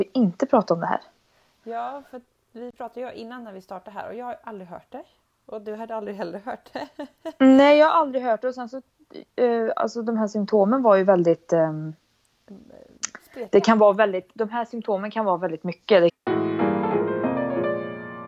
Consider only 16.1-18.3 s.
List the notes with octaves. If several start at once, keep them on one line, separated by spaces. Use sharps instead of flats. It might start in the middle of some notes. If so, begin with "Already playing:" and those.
A2 E3 G#3 F#4
G2 E3 G3 A#3 G#4
A4
A2 F3 G#3 G#4
A#4
C5
F2 C3 F3 A#3 D#5
D5
C#5
A#2 F3 G#3
D5